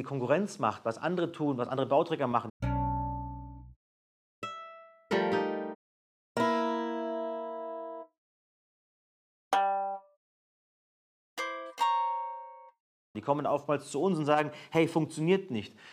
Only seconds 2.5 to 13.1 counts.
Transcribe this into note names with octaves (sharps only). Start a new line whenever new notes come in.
B1 C#4 D4
E5
F3 G3 A3 A#4
D#4 G4
A#3 E4
G3
E4 C5 D6
C5 C#5 A#5 C#6